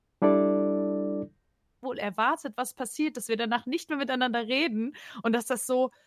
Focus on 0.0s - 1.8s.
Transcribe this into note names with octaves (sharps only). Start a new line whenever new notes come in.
G3 D4 E4 A4 D5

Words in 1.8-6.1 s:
wohl erwartet, was passiert, dass wir danach nicht mehr miteinander reden und dass das so,